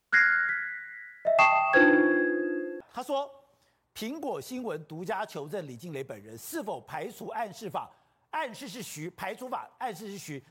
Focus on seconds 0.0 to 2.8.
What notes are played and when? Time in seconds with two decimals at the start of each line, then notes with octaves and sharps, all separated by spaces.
0.12 F6 F#6 G#6 A#6 C7
0.49 B6
1.25 D#5 E5
1.38 G5 A5 C#6 D#6 C7 E7
1.73 D4 D#4 F4 B4 C5 G#6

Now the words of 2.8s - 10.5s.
他说，苹果新闻独家求证李静蕾本人是否排除暗示法，暗示是徐，排除法暗示是徐。